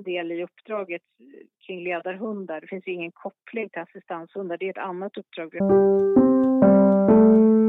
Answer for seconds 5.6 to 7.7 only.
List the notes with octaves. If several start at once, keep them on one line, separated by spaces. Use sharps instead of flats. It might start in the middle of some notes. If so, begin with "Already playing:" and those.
Already playing: G3
G4
C4
G3
A3